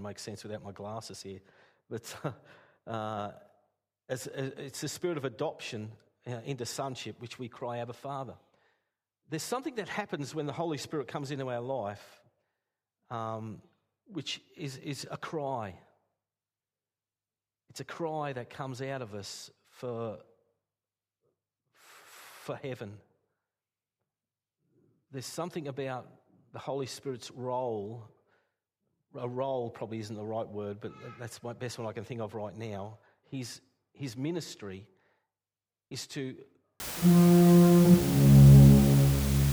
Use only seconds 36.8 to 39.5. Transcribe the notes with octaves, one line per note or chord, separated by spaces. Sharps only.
F3
C#2